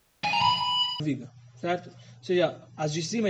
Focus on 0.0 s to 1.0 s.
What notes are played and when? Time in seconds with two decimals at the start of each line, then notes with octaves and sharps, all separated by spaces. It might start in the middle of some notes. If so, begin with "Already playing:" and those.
0.25 G#5
0.33 A#5
0.41 B5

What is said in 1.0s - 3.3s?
viga, certo? Ou seja, as de cima